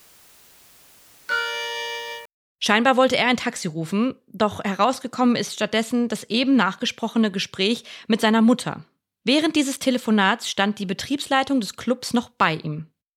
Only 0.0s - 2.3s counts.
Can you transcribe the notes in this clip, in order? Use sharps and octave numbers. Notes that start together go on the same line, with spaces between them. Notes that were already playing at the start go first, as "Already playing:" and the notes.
A#4 D5 F6 F#6